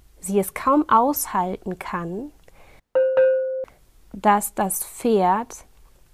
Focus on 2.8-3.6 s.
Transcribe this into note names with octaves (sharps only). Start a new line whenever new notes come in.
C5
C5